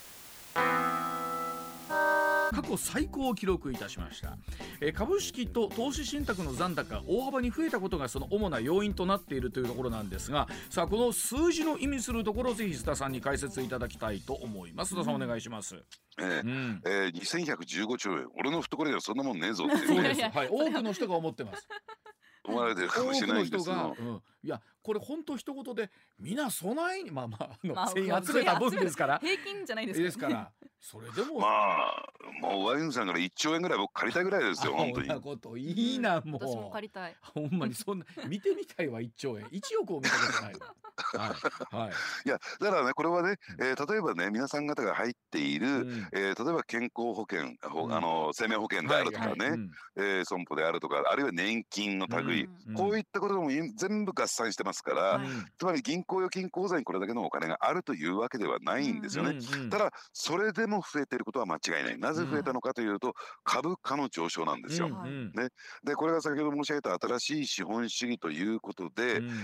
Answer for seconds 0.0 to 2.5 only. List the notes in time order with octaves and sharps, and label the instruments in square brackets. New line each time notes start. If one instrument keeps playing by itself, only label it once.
[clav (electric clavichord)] E3 B3 C4 [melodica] E5
[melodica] G3 D#4